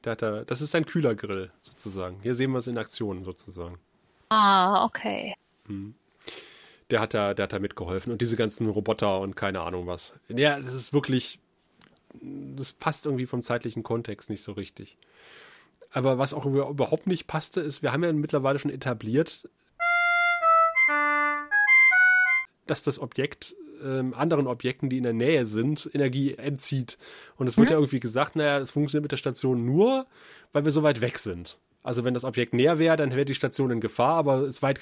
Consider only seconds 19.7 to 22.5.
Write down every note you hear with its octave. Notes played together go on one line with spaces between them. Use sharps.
F5
E5
C6
D4
G#5
C6
F#5
C6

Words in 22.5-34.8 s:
dass das Objekt ähm, anderen Objekten, die in der Nähe sind, Energie entzieht. Und es wird ja irgendwie gesagt, naja, es funktioniert mit der Station nur, weil wir so weit weg sind. Also wenn das Objekt näher wäre, dann wäre die Station in Gefahr, aber ist weit